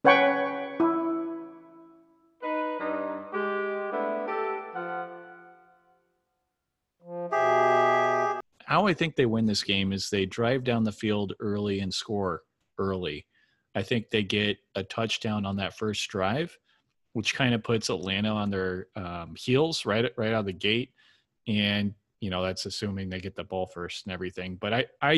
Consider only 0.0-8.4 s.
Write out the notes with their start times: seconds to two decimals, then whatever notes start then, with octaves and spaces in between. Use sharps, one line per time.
0.04 C#4 B4 C#5 F#5 G5 C#6
0.80 E4
2.43 D#4 B4
2.80 G2 D#4
3.33 G#3 G4
3.92 A3 B3 D4 E4
4.27 G4 A4
4.75 F3 F#5
7.02 F3
7.32 B2 G4 G#4 E5